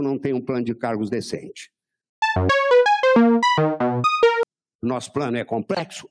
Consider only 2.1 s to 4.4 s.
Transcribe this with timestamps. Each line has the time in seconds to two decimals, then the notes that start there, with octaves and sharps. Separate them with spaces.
2.22 A5
2.36 F#2
2.49 C#5
2.71 B4
2.86 G#5
3.03 C5
3.16 A#3
3.43 B5
3.58 D#3
3.80 B2
4.04 D#6
4.23 A#4